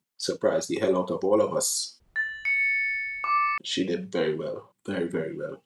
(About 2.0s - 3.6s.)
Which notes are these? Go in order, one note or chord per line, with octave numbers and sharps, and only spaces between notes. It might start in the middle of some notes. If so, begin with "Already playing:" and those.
A6
C#7
D6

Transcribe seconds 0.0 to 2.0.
Surprised the hell out of all of us.